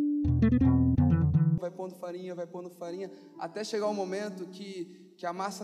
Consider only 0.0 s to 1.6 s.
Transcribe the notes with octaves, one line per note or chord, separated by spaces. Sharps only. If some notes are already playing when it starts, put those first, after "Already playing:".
Already playing: D4
E2 B2
A3
B3
E2 B2 C4
F2 D3 B3
E3
D3
D3 E3